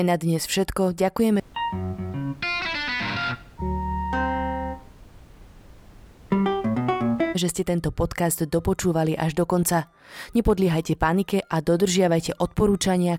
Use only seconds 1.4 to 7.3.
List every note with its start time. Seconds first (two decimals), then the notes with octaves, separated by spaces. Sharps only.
1.56 A#5
1.72 F#2
1.98 F#2
2.14 C#3
2.43 F4
2.62 E4 F#4
2.75 D4
2.89 B3
3.00 G2 A#2
3.16 B2 F5
3.59 D2 F#3 A#5
4.13 C4
6.32 G3
6.46 G4
6.64 A2
6.76 B2
6.88 F#4
7.01 A#2
7.20 E4